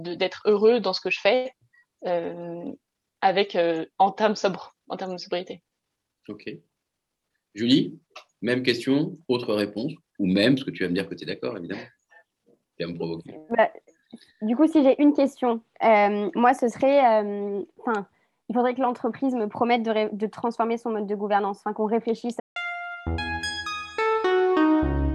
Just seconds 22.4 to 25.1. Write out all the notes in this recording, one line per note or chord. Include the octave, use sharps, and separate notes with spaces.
F5
E2
G#5
G#6
D#6
A4
F#4
D#4
C#2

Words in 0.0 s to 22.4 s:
de- d'être heureux dans ce que je fais avec en termes sobres, en termes de sobriété. Ok. Julie, même question, autre réponse, ou même, ce que tu vas me dire que tu es d'accord, évidemment. Tu vas me provoquer. Bah, du coup, si j'ai une question, moi, ce serait, enfin, il faudrait que l'entreprise me promette de, transformer son mode de gouvernance, enfin qu'on réfléchisse